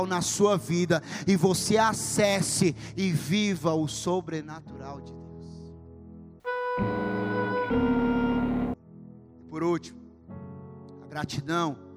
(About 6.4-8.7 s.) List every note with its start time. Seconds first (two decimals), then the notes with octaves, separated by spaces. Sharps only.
6.46 B4
6.79 A2 G3
7.70 D1 B3 C4 A#4